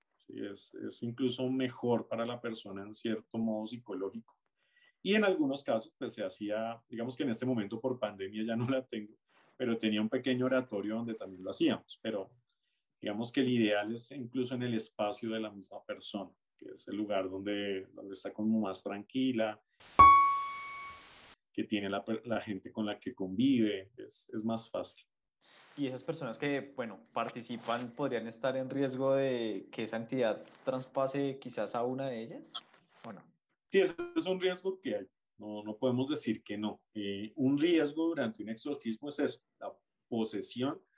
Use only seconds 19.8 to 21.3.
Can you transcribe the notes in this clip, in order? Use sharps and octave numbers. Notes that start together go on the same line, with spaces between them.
C#6